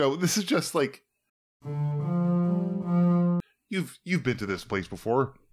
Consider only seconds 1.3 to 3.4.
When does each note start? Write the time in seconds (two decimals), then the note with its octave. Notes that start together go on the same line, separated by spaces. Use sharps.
1.63 D3
2.03 F3
2.44 G3
2.84 F3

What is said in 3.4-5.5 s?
you've you've been to this place before.